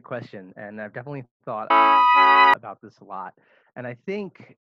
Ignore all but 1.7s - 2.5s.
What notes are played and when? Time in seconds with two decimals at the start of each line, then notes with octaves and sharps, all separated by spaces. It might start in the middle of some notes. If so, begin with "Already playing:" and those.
Already playing: A3 C#4 E4 B5 D#6
2.16 A3 C#4 F#4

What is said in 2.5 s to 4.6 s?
about this a lot. And I think